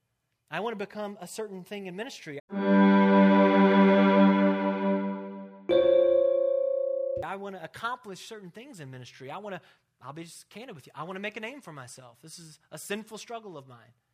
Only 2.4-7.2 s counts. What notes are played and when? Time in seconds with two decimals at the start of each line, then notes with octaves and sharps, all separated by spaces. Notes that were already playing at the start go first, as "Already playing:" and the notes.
2.56 G3 D4 B4
5.69 F4 C5 C#5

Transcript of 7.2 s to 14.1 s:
I want to accomplish certain things in ministry. I want to, I'll be just candid with you, I want to make a name for myself. This is a sinful struggle of mine.